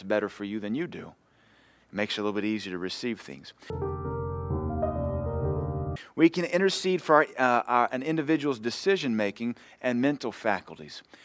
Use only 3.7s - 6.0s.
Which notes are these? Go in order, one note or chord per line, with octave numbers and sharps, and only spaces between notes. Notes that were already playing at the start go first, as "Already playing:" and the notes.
Already playing: F1 D3 A4 A#4
G4
F1 A#4
D#2
F5
D#5
F1 D5
A#4
D3 G4
A4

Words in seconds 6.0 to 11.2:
We can intercede for our, uh, our, an individual's decision making and mental faculties.